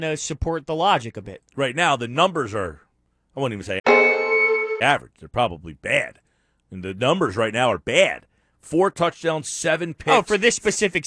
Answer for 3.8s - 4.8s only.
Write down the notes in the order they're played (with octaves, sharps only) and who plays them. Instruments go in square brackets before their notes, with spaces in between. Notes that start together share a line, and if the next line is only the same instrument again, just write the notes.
[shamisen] B3 G#4 D#5 [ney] A4 [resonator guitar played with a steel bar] C5 [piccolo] C#7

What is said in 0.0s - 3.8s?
of support the logic a bit. Right now, the numbers are, I wouldn't even say